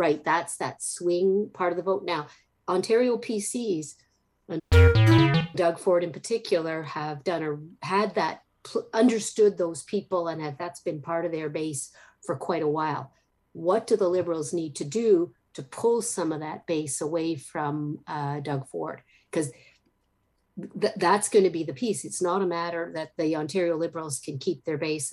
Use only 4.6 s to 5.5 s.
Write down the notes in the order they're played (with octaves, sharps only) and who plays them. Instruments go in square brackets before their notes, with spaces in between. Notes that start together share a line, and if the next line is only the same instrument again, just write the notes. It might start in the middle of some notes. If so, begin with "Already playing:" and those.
[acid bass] F2 [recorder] A#4
[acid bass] A2
[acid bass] A#2 [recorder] E4
[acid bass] C#3
E3